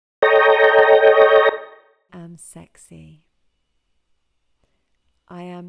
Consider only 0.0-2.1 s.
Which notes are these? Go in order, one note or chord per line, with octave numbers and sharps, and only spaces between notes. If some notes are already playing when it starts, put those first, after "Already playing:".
A4 C#5 D#5 G5 A#5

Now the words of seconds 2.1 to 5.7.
am sexy. I am